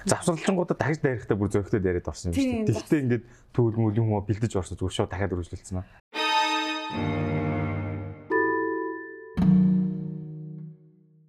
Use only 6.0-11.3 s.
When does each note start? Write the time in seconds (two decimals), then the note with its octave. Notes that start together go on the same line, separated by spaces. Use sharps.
6.14 D#4 A4 A5 D#6
6.92 G1 D#2
8.30 E4 F#4 G4 A4 B5 A6
9.37 D#3 F#3